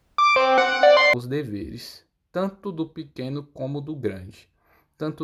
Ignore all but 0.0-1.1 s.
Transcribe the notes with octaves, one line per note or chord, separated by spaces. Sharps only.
D6
C4
F#5
F#5
D5
C6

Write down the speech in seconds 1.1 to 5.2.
os deveres, tanto do pequeno como do grande, tanto